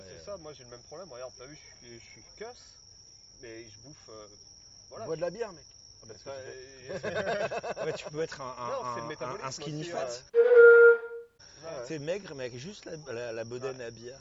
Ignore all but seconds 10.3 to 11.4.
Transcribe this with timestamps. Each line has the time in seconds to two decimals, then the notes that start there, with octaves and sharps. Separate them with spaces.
10.34 A#4
10.43 B4
10.53 A#4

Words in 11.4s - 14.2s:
ouais. Ouais. Maigre, mais avec juste la, la, la bedaine à bière.